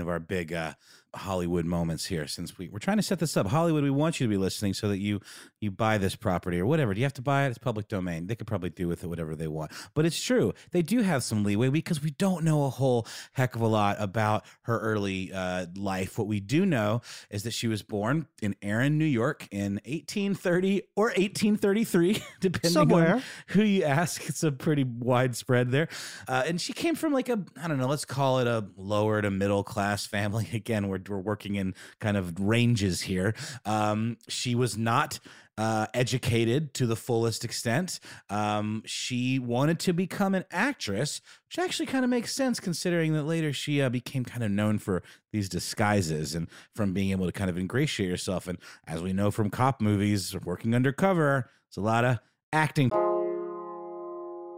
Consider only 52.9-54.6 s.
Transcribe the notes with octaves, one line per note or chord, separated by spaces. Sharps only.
F3 G#3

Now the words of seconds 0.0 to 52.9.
of our big uh, Hollywood moments here since we, we're trying to set this up. Hollywood, we want you to be listening so that you you buy this property or whatever. Do you have to buy it? It's public domain. They could probably do with it whatever they want. But it's true. They do have some leeway because we don't know a whole heck of a lot about her early uh, life. What we do know is that she was born in Erin, New York in 1830 or 1833, depending Somewhere. on who you ask. It's a pretty widespread there. Uh, and she came from like a, I don't know, let's call it a lower to middle class family. Again, we're we're working in kind of ranges here. Um, she was not uh, educated to the fullest extent. Um, she wanted to become an actress, which actually kind of makes sense considering that later she uh, became kind of known for these disguises and from being able to kind of ingratiate herself. And as we know from cop movies, working undercover, it's a lot of acting